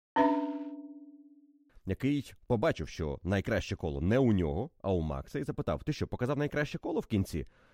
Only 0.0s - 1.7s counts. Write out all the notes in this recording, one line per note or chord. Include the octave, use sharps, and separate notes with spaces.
C#4 D4 B4 E5 A#5